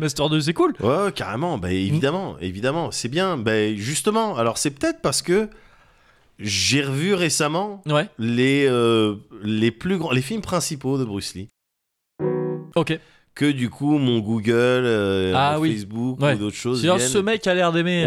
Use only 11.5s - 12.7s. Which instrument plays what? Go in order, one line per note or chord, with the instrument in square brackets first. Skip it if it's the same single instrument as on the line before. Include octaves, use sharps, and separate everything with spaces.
[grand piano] D#3 F#3 B3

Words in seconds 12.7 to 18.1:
ok. que du coup mon Google, euh, Ah mon oui. Facebook Ouais. ou d'autres choses viennent. ce mec a l'air d'aimer.